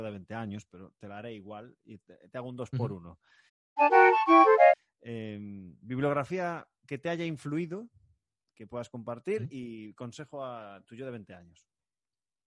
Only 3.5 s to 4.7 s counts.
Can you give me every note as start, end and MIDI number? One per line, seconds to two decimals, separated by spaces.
3.77 3.86 62
3.77 3.86 80
3.77 3.86 81
3.91 4.09 66
3.91 4.09 70
3.91 4.09 79
3.91 4.09 81
4.12 4.23 81
4.12 4.23 85
4.27 4.42 64
4.27 4.42 79
4.27 4.42 85
4.45 4.55 69
4.45 4.55 72
4.58 4.69 73
4.58 4.69 75
4.58 4.69 77
4.58 4.69 80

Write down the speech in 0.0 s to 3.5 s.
de 20 años, pero te la haré igual y te, te hago un dos por uno.